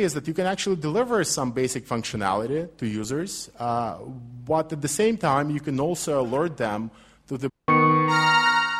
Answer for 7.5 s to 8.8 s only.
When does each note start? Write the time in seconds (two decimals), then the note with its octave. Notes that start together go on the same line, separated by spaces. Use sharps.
7.68 D#3 B3 C#6 C#7
8.08 A#5 F6
8.46 F#6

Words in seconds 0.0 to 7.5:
is that you can actually deliver some basic functionality to users, uh, but at the same time, you can also alert them to the